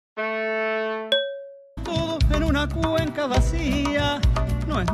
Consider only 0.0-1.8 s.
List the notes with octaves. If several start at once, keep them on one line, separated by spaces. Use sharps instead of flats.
A3
C#5